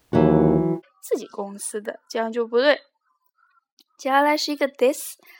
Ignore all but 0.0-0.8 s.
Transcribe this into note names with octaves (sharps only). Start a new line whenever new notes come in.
D#2 E3 F#3 F#4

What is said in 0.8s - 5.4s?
自己公司的，这样就不对。接下来是一个 this，